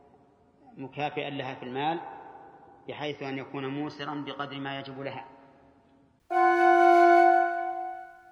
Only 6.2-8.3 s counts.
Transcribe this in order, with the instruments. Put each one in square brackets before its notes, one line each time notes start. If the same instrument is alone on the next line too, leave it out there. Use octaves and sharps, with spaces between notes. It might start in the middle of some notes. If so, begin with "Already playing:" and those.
[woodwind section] F4 F#5